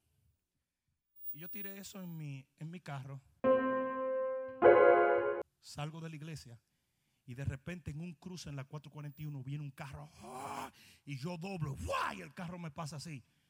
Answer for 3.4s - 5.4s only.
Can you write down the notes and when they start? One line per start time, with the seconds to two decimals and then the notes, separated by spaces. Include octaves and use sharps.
3.44 C4
4.62 F4 G#4 B4 C#5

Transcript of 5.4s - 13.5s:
salgo de la iglesia y de repente en un cruce en la 441 viene un carro ¡ah! y yo doblo y el carro me pasa así.